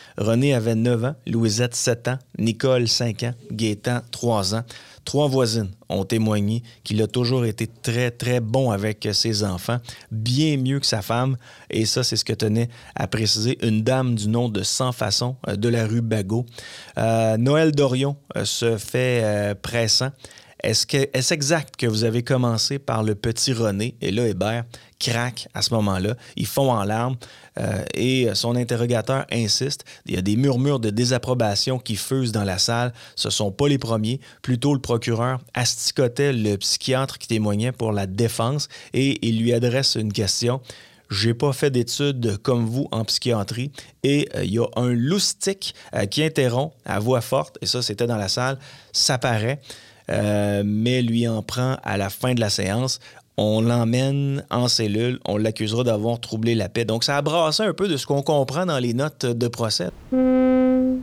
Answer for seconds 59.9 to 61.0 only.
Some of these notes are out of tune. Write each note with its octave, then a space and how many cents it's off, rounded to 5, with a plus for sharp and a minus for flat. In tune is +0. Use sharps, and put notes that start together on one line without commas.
C4 -30